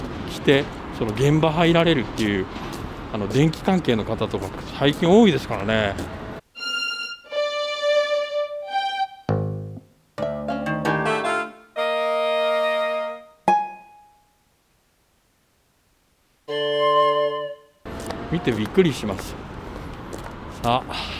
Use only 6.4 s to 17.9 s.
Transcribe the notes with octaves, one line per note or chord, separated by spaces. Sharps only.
F6
D5
G5
G#1
D2 D5 E5
C4 C#4 F5
D#3
A2 D#3 A#3 D4 G4 G#5
G#3 A3 F#4 A4 F5
F4 A4 E5 F5 A#5
A#3 D#5
G#5
D3 D5 C6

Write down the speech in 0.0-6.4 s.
着てその現場入られるっていうあの電気関係の方とか最近多いですからね。